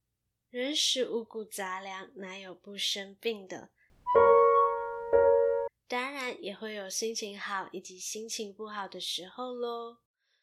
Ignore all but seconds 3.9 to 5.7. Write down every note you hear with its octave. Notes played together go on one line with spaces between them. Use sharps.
B5
A#4 C#5 C#6
A#4 C#5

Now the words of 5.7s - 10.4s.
当然也会有心情好以及心情不好的时候喽。